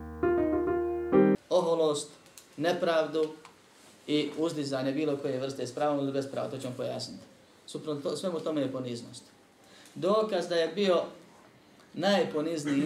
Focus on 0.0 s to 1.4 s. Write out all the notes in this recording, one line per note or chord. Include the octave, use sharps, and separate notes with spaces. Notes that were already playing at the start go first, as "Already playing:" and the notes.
Already playing: D#2
F4
D#4
F4
F4
D#3 G3 C4 G4